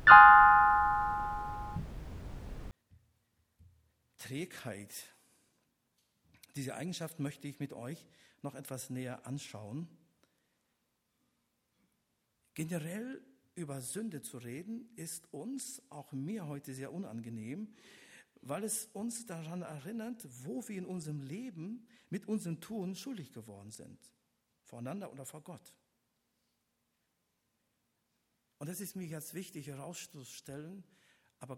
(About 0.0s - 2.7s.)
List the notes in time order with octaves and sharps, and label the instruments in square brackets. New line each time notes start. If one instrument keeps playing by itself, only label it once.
[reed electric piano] G#5 C6 D#6 F6 F#6 A6